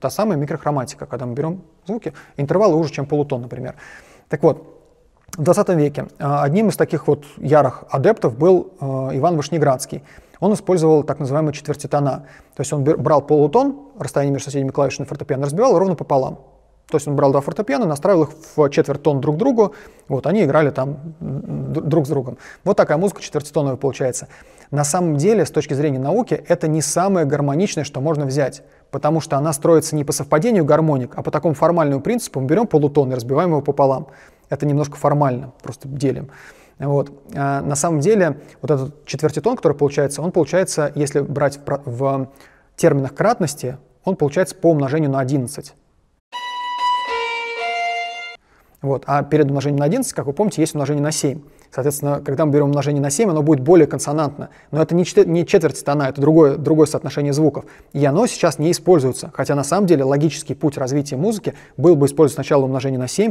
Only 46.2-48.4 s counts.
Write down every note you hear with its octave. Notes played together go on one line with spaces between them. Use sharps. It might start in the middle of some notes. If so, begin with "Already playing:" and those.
B5
B5
A#4
F5